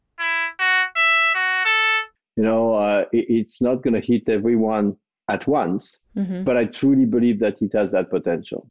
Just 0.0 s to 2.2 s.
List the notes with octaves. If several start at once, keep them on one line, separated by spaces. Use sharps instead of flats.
E4
F#4
E5
F#4
A4